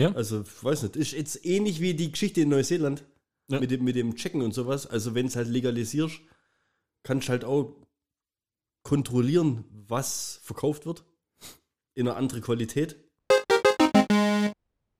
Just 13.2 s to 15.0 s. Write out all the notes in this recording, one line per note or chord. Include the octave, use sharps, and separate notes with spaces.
G#4 C5
G4 A#4
G#4 C5
C4 D#4
G#3 C4
G#3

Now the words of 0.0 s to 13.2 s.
Ja. Also, ich weiß nicht. Ist jetzt ähnlich wie die Geschichte in Neuseeland. Ja. Mit, dem, mit dem Checken und sowas. Also, wenn es halt legalisierst, kannst du halt auch kontrollieren, was verkauft wird. In einer anderen Qualität.